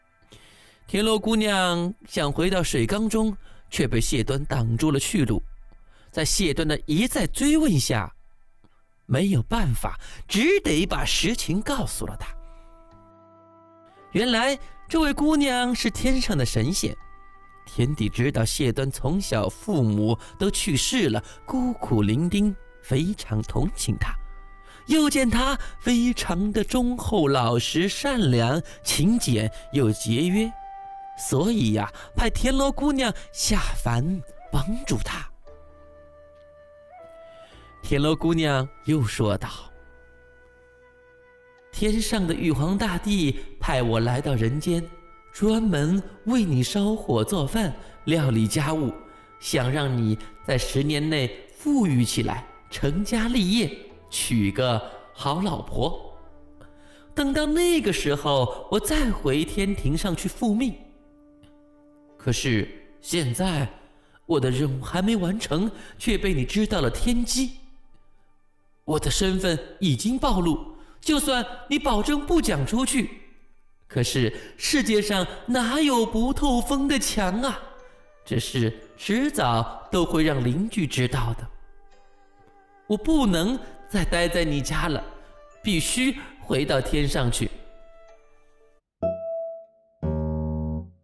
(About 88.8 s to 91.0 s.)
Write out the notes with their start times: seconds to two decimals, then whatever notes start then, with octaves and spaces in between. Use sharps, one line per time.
89.03 E5
90.03 D#2